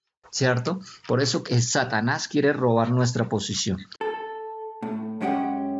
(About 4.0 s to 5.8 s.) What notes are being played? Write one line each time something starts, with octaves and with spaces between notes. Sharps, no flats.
A4
A2
F#2 G#3 C#4 G4 F#5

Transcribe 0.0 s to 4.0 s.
¿Cierto? Por eso que Satanás quiere robar nuestra posición.